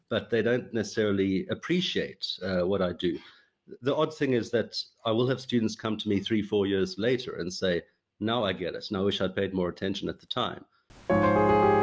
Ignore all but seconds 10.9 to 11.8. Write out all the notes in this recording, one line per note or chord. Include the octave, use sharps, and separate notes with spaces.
G#2 F3 C#5
C5
G#4
G#4
G4